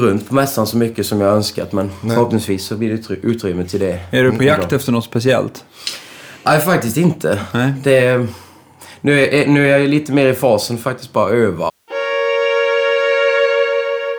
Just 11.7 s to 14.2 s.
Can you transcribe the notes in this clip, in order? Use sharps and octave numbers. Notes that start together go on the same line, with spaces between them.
A#4 C#5